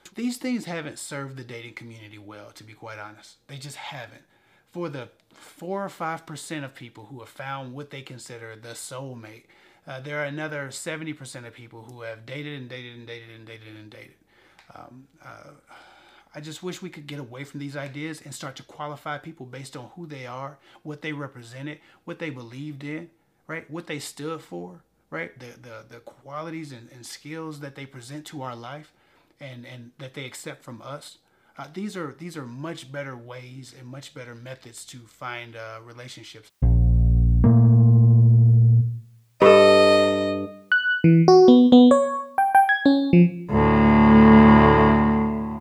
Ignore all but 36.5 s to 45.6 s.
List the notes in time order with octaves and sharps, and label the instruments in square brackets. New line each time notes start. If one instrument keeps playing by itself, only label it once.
[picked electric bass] A#1
A#2 A3 A#3
[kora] G2 A4 [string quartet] D#5
[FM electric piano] F#6
E3
F#4
B3
B3
C#5
G5
G5
G#6
C#4
F3
[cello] D2 A2